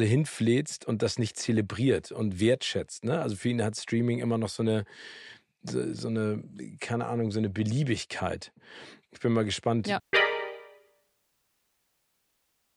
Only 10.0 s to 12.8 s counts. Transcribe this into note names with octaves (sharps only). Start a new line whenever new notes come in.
G4 G#4 A#4 D5 D#5 B5